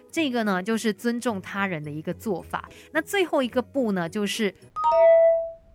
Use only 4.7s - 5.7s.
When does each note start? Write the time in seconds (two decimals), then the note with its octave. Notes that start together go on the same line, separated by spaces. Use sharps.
4.76 D#6
4.84 A#5
4.92 E5